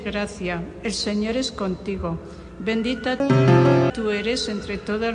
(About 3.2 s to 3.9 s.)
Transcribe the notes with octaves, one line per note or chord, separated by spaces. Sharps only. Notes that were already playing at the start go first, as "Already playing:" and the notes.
Already playing: C#4
C3
F3
C#4